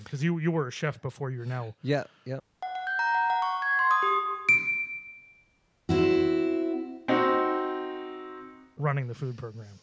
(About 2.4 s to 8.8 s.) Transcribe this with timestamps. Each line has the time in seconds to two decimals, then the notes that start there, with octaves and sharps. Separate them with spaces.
2.62 F#5
2.75 F#5
2.87 G6
2.99 A#5
3.15 F#5
3.30 F#5
3.42 C#6
3.62 G#6
3.79 C6
3.91 D#6
4.03 G4
4.49 D7
5.89 C4 E4 F#4
7.08 C4 D#4 F#4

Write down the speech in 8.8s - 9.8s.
running the food program.